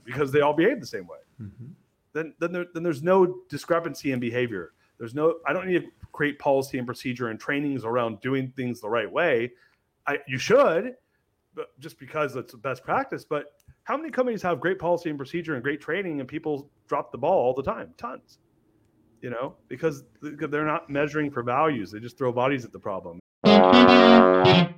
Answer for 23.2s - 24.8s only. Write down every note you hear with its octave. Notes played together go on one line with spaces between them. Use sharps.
F#2 G#3
B3
B3
A#3
F#3
F3